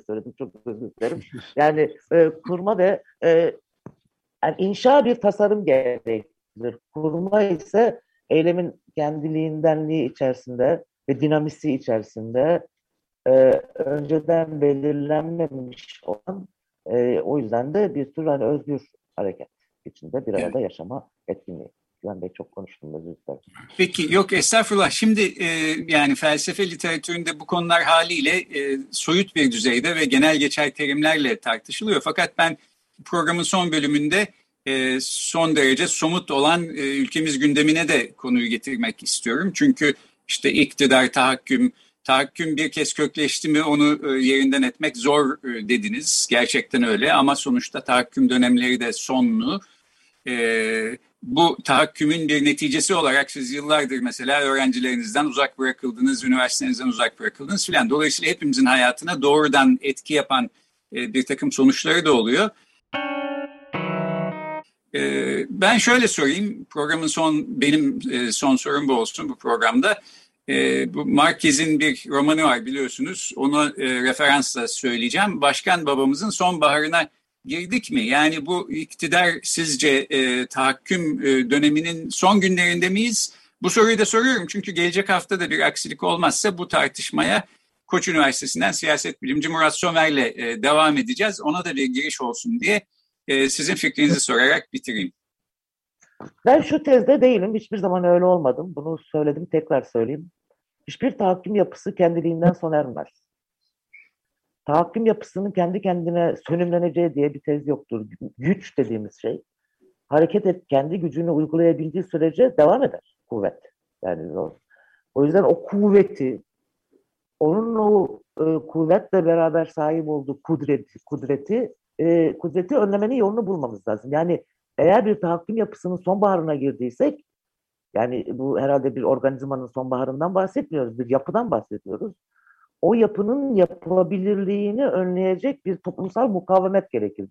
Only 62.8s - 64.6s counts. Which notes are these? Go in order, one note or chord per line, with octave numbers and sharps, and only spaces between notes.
C#4 D4 C#5 G5
D#3 E3 F#3 E4
D#4